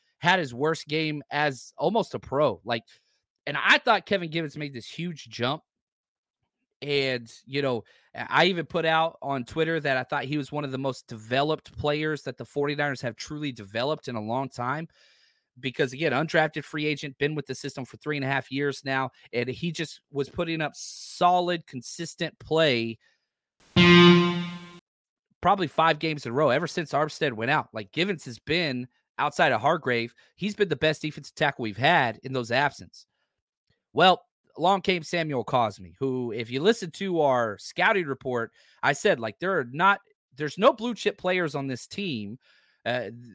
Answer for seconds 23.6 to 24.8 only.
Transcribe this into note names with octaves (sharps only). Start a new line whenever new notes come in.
F3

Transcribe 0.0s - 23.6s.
had his worst game as almost a pro. Like, and I thought Kevin Givens made this huge jump. And, you know, I even put out on Twitter that I thought he was one of the most developed players that the 49ers have truly developed in a long time because again, undrafted free agent, been with the system for three and a half years now, and he just was putting up solid, consistent play,